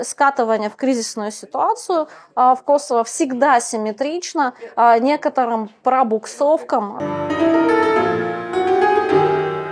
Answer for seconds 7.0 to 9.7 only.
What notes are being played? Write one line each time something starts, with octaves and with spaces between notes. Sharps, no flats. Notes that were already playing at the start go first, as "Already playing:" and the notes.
Already playing: G2 D3 F3 D4
D#4
E4
A#4
A4
A4
A#2 F3 F4
F#4
G4
G#4
G#4
F#2 D#3 F#3 G4